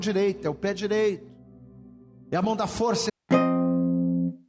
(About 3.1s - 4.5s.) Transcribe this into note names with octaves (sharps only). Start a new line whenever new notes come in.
F2 C4 D#5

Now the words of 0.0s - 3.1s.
direita, é o pé direito. É a mão da força,